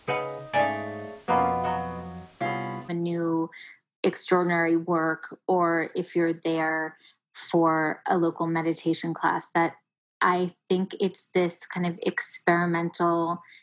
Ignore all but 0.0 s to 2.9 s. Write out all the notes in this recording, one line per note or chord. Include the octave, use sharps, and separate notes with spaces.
C#3 D#4 B4 F#5
G#2 C#3 A3 D5 G#5
F2 B2 A#3 B3 C#4 F4
F#3 F#4 D#5
C2 B3 C#4 F4